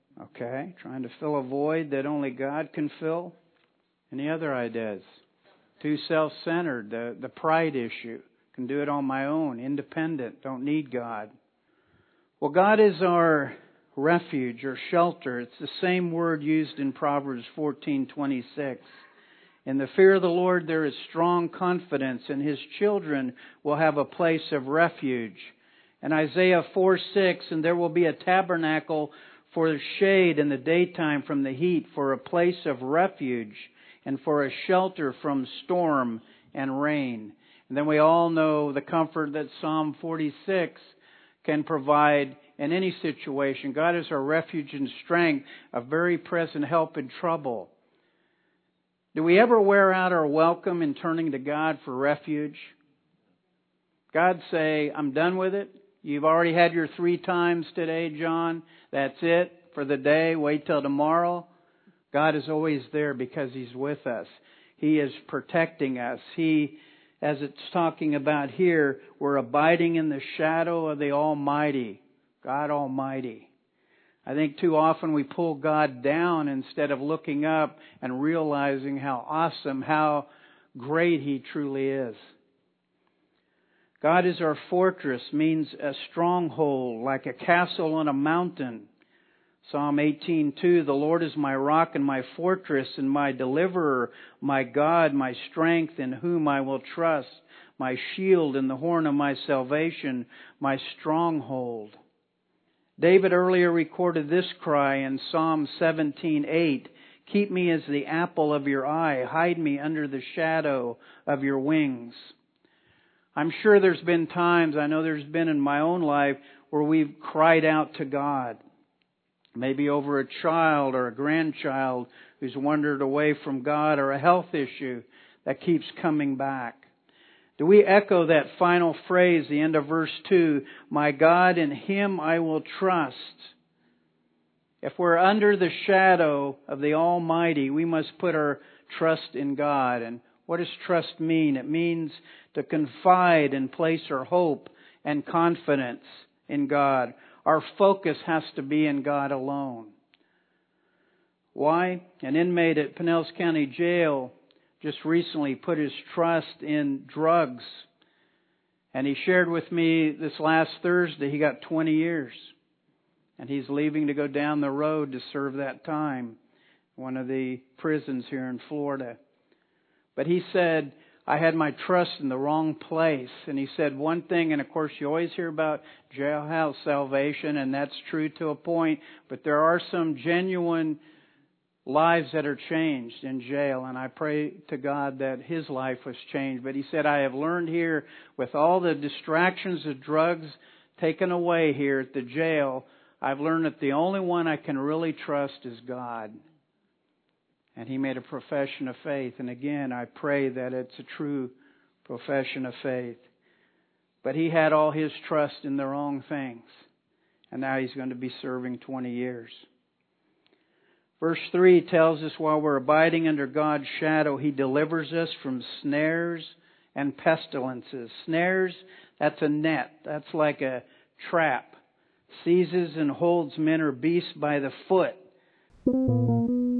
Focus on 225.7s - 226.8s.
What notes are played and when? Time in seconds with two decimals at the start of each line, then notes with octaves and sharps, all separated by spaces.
225.86 B3
225.93 C4
226.08 A#2 B3
226.28 A#3
226.48 B3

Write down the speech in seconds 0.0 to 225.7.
Okay, trying to fill a void that only God can fill. Any other ideas? Too self centered, the, the pride issue. Can do it on my own, independent, don't need God. Well, God is our refuge or shelter. It's the same word used in Proverbs 14:26. In the fear of the Lord there is strong confidence, and his children will have a place of refuge. And Isaiah 4:6, and there will be a tabernacle for shade in the daytime from the heat, for a place of refuge, and for a shelter from storm and rain. And then we all know the comfort that Psalm 46 can provide in any situation. God is our refuge and strength, a very present help in trouble. Do we ever wear out our welcome in turning to God for refuge? God say, I'm done with it. You've already had your three times today, John. That's it for the day. Wait till tomorrow. God is always there because He's with us. He is protecting us. He, as it's talking about here, we're abiding in the shadow of the Almighty. God Almighty. I think too often we pull God down instead of looking up and realizing how awesome, how great He truly is. God is our fortress means a stronghold, like a castle on a mountain. Psalm 18:2 The Lord is my rock and my fortress and my deliverer, my God, my strength in whom I will trust, my shield and the horn of my salvation, my stronghold. David earlier recorded this cry in Psalm 17:8, Keep me as the apple of your eye, hide me under the shadow of your wings. I'm sure there's been times, I know there's been in my own life, where we've cried out to God. Maybe over a child or a grandchild who's wandered away from God or a health issue that keeps coming back. Do we echo that final phrase, the end of verse 2, My God, in Him I will trust. If we're under the shadow of the Almighty, we must put our trust in God. And what does trust mean? It means to confide and place our hope and confidence in God. Our focus has to be in God alone. Why? An inmate at Pinellas County Jail just recently put his trust in drugs. And he shared with me this last Thursday he got 20 years. And he's leaving to go down the road to serve that time. One of the prisons here in Florida. But he said, I had my trust in the wrong place. And he said one thing, and of course you always hear about jailhouse salvation, and that's true to a point, but there are some genuine lives that are changed in jail, and I pray to God that his life was changed. But he said, I have learned here with all the distractions of drugs taken away here at the jail, I've learned that the only one I can really trust is God. And he made a profession of faith. And again, I pray that it's a true profession of faith. But he had all his trust in the wrong things. And now he's going to be serving 20 years. Verse 3 tells us while we're abiding under God's shadow, He delivers us from snares and pestilences. Snares, that's a net. That's like a trap. Seizes and holds men or beasts by the foot.